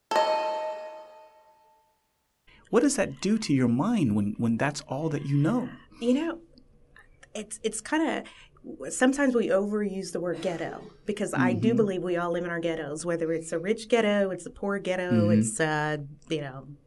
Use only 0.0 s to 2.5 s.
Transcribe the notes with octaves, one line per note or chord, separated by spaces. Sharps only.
A4 D#5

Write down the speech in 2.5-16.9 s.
what does that do to your mind when when that's all that you know? You know, it's it's kind of sometimes we overuse the word ghetto because I do believe we all live in our ghettos, whether it's a rich ghetto, it's a poor ghetto, it's uh, you know